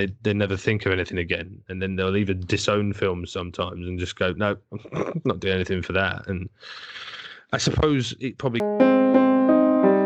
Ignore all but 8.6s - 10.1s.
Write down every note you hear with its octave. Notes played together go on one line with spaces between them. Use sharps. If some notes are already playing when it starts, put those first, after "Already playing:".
Already playing: G#3
C4
C4
D#4
G3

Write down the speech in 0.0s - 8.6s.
they, they never think of anything again. And then they'll even disown films sometimes and just go, no, I'm not doing anything for that. And I suppose it probably